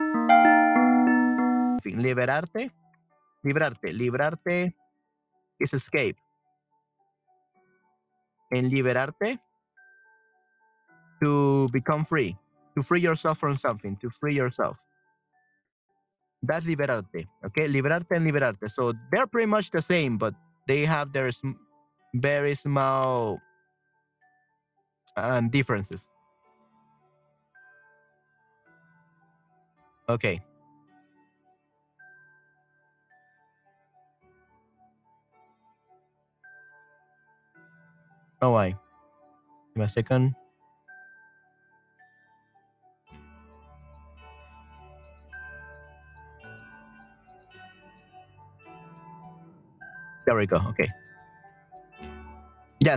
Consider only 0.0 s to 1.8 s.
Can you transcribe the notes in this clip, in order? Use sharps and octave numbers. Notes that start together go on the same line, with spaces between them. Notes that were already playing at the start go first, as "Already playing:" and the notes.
Already playing: D#4
A#3
F5 G5
D#4
B3
D#4
B3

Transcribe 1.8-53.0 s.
thing. Liberarte, librarte. Librarte is escape. And liberarte, to become free. To free yourself from something. To free yourself. That's liberarte. Okay? Liberarte and liberarte. So they're pretty much the same, but they have their very small um, differences. Okay. Oh, why? Give me a second. There we go. Okay. Yeah,